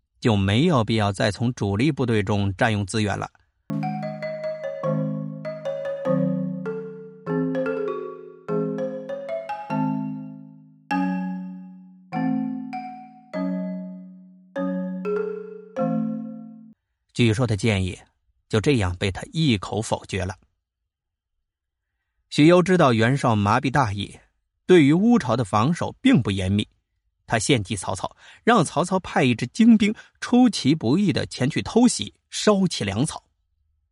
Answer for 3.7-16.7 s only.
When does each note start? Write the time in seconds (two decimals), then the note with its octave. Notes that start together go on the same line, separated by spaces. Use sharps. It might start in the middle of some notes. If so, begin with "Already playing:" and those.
Already playing: D#3 G#3 C#4
3.83 F#5
4.03 D#5
4.22 D#5
4.44 D#5
4.64 C#5
4.83 D#3 G#3 C4 C5
5.45 D#5
5.65 C#5
5.85 C#5
6.05 D#3 F#3 C4 C5
6.66 A4
7.27 E3 C4 G#4
7.55 C5
7.66 A4
7.77 G#4
7.88 F#4
8.48 E3 G#3 C4 G#4
8.78 C5
9.09 C#5
9.29 E5
9.49 G#5
9.70 D#3 G#3 C4 A5
10.91 F#3 C#4 G#5
12.12 E3 A3 C4 F#5
12.73 F#5
13.34 F#3 C#4 D#5
14.56 F#3 C#4 C#5
15.05 G#4
15.16 A4
15.76 E3 A3 C4 C5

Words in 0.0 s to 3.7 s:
就没有必要再从主力部队中占用资源了。